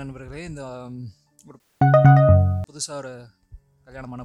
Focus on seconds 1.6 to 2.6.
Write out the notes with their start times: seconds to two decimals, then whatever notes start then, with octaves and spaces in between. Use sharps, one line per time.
1.81 C#3 F#5
1.94 D#5
2.05 C#3 F#5
2.16 D#5
2.29 F#2